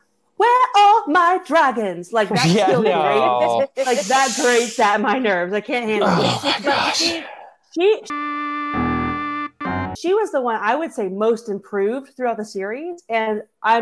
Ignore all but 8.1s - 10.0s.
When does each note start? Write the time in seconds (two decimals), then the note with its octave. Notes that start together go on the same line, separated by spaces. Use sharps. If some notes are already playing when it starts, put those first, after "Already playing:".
Already playing: D4
8.74 E1 E2 B2
9.61 D4
9.65 G1 F#2 F#3 C4